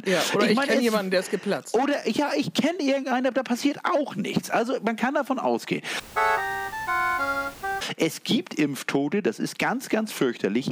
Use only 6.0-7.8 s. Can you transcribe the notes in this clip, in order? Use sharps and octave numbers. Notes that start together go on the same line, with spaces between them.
G#4 A4 C#5 E5 F#5
G4 A#5
A5
F4 F#5
C#4 F5
G4